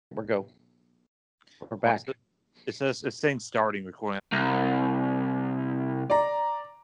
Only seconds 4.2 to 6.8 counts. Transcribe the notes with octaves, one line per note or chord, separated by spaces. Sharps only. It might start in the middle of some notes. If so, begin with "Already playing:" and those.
C2
D5 A#5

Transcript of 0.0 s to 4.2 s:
We're go. We're back. It says it's saying starting recording.